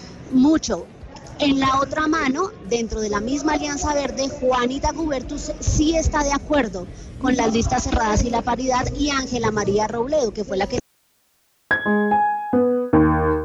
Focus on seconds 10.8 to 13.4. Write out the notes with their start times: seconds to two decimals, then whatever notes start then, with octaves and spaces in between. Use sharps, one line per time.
11.71 G#6
11.86 G#3
12.11 G#5
12.53 B3
12.93 D#2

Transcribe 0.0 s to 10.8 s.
mucho. En la otra mano, dentro de la misma Alianza Verde, Juanita Gubertus sí está de acuerdo con las listas cerradas y la paridad y Ángela María Robledo, que fue la que